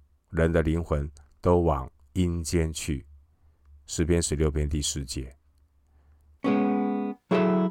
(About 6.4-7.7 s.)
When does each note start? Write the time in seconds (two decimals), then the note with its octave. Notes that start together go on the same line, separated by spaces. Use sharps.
6.44 G#3 B3 C#4
7.31 F#3 E4 G#4 A4 B4 E5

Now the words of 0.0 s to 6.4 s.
人的灵魂都往阴间去。诗篇十六篇第十节。